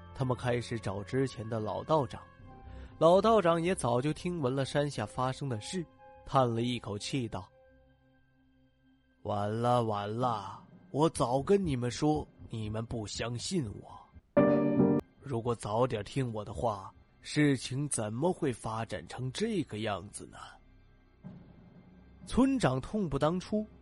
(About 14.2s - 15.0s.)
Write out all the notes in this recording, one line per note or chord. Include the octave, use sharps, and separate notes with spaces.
D3 G3 A#3 D5
D3 G3 A#3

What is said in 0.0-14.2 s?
他们开始找之前的老道长。老道长也早就听闻了山下发生的事，叹了一口气道。晚了，晚了！我早跟你们说，你们不相信我。